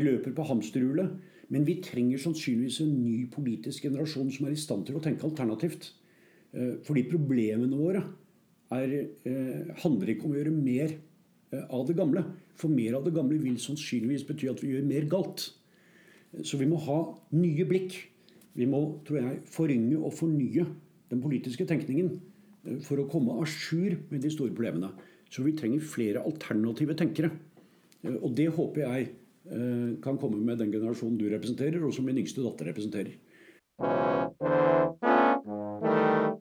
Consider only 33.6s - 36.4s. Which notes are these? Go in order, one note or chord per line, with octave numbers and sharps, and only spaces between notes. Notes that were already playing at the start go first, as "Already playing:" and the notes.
C#2 B2 E3 F#3 C#4 C5
E2 D3 E3 C5
A3 B3 C#4 D4 F4
G#2
D#3 E3 G3 A3